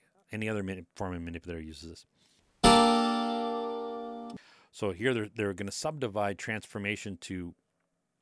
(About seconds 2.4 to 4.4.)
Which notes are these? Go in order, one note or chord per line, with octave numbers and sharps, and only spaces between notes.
A#3 D4 G4 A4 A#4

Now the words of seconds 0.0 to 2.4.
any other mani- form of manipulator uses this.